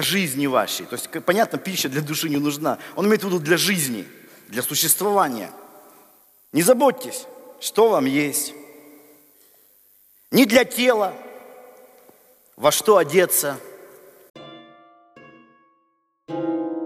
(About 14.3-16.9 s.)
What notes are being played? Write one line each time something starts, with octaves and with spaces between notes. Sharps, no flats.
D5 F5
C#5
E3 F3 C#4 D#4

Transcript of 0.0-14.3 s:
жизни вашей. То есть, понятно, пища для души не нужна. Он имеет в виду для жизни, для существования. Не заботьтесь, что вам есть. Не для тела, во что одеться.